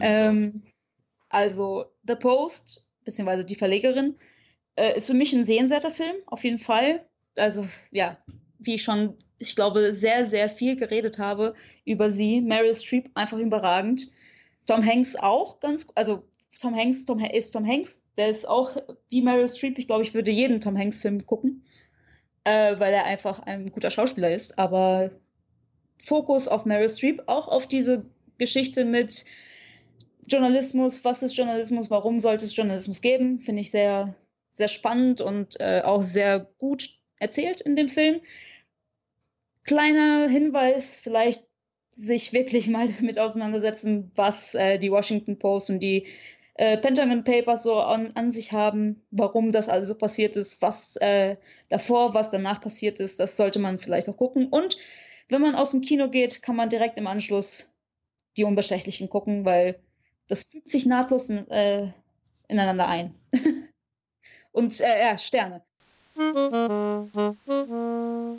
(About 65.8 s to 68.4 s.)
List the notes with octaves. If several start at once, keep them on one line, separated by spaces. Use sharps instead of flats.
D#4
C#4
A#3
G#3
G#3
C#4
A#3